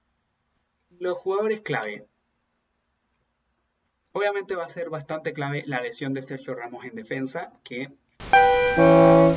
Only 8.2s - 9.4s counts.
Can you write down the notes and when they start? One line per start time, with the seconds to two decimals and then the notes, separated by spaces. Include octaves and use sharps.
8.33 B4 G5
8.78 E3 C#4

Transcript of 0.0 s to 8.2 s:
los jugadores clave. Obviamente va a ser bastante clave la lesión de Sergio Ramos en defensa, que